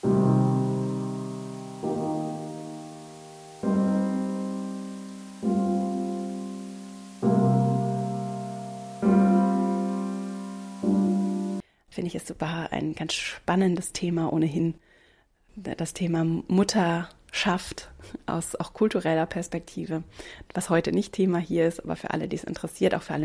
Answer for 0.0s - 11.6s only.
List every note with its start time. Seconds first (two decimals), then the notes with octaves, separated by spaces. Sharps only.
0.03 C3 D#3 G3 C4 G4
1.83 D#3 A#3 D#4 G4
3.63 G3 C4 D#4
5.42 G3 C4 F4
7.22 C3 G3 A#3
9.02 G3 C4 F4
10.82 G3 D4 F4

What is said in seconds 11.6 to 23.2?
finde ich es super ein ganz spannendes Thema ohnehin. Das Thema Mutter schafft aus auch kultureller Perspektive, was heute nicht Thema hier ist, aber für alle, die es interessiert, auch für alle